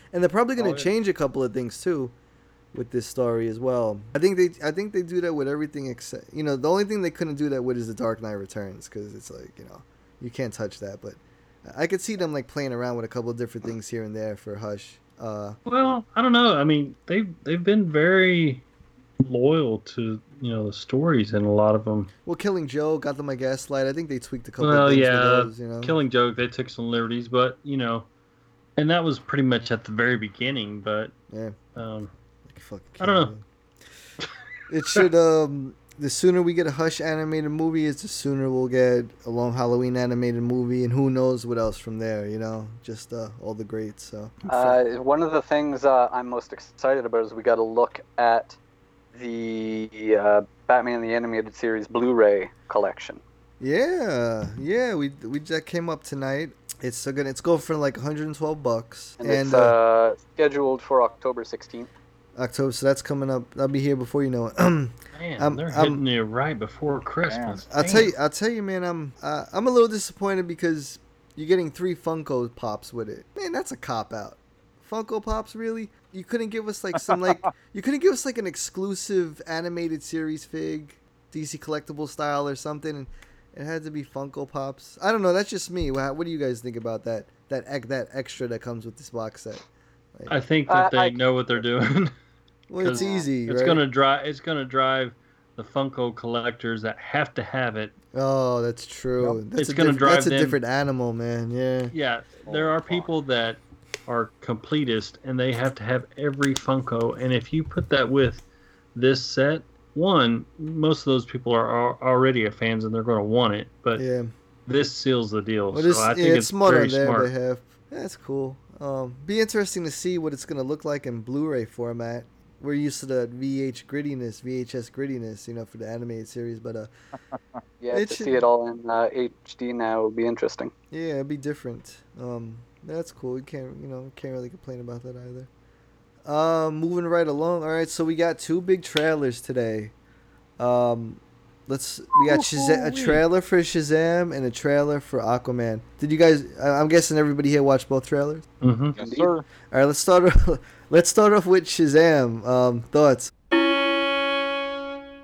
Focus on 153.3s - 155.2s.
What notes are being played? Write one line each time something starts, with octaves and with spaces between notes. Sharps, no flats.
C#4 E4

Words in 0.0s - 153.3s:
And they're probably going to Oh, yeah. change a couple of things too with this story as well. I think they I think they do that with everything except you know the only thing they couldn't do that with is the Dark Knight Returns because it's like you know you can't touch that. But I could see them like playing around with a couple of different uh. things here and there for Hush. Uh, Well, I don't know. I mean, they've they've been very loyal to you know the stories and a lot of them. well, Killing Joke got them a gaslight. I think they tweaked a couple Well, of things yeah, those. You know, Killing Joke, they took some liberties, but you know, and that was pretty much at the very beginning. But yeah, um, I don't know. It should um the sooner we get a Hush animated movie is the sooner we'll get a long Halloween animated movie and who knows what else from there, you know? Just uh, all the greats, so Uh, one of the things uh, I'm most excited about is we got to look at the uh, Batman the Animated Series Blu-ray collection. Yeah, yeah, we we that came up tonight. It's so good. It's going for like 112 bucks, And, and it's uh, uh, scheduled for October 16th. October. So that's coming up. I'll be here before you know it. man, I'm- they're I'm- hitting you right before Christmas. I'll tell you. I'll tell you, man. I'm uh, I'm a little disappointed because you're getting three Funko Pops with it. Man, that's a cop out. Funko Pops, really? You couldn't give us like some like you couldn't give us like an exclusive animated series fig, DC collectible style or something. And it had to be Funko Pops. I don't know. That's just me. What, what do you guys think about that? That that extra that comes with this box set. I think that I- they I- know what they're doing. Well, it's 'Cause easy. it's right? gonna drive. It's gonna drive the Funko collectors that have to have it. Oh, that's true. That's It's a gonna diff- drive That's a them- different animal, man. Yeah. Yeah, there are people that are completist and they have to have every Funko. And if you put that with this set, one, most of those people are, are already fans and they're going to want it. But Yeah. this seals the deal. Well, so this, I think yeah, it's, it's smart very on their smart. That's cool. Um, be interesting to see what it's gonna look like in Blu-ray format. We're used to the VH grittiness, VHS grittiness, you know, for the animated series. But uh, Yeah, to should- see it all in uh, HD now would be interesting. yeah, it'd be different. Um, that's cool. You can't, you know, can't really complain about that either. Um, moving right along. All right, so we got two big trailers today. Um, let's we got Shazam, a trailer for Shazam and a trailer for Aquaman. Did you guys? I- I'm guessing everybody here watched both trailers. Mm-hmm. Yes, sir. All right, let's start. Off, let's start off with Shazam. Um, thoughts?